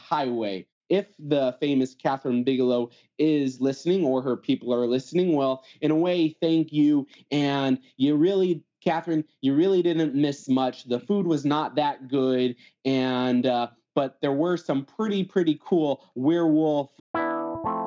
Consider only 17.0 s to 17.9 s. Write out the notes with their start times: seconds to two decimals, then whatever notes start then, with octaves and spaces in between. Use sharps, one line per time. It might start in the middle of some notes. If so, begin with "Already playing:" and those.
17.14 E3 B3 D4 E4
17.64 F3 A3 C4 E4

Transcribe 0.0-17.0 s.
highway. If the famous Kathryn Bigelow is listening or her people are listening, well, in a way, thank you. And you really Kathryn, you really didn't miss much. The food was not that good, and uh, but there were some pretty pretty cool werewolf